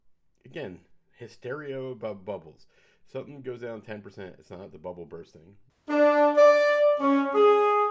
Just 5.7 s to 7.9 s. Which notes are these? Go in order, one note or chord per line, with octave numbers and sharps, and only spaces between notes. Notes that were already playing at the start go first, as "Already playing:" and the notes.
D4
D5
C#4
G#4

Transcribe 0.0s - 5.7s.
again, hysteria about bubbles something goes down 10%, it's not the bubble bursting.